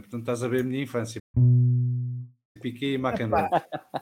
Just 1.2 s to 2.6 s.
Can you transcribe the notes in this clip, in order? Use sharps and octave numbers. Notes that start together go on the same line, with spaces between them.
B2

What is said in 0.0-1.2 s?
Portanto, estás a ver a minha infância.